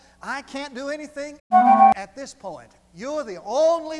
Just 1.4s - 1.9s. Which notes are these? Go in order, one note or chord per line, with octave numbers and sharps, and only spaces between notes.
A3 F#5
B3
G5
A3
G5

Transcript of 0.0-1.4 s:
I can't do anything